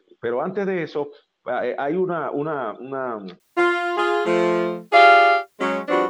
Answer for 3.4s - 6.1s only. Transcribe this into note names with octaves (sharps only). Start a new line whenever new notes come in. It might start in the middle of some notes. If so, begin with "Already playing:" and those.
F4
F4 G#4
F3 A3
F4 G4 G#4 D5 F5
F#3 G#3 C#4
F3 G3 B3 C4 D4 F#4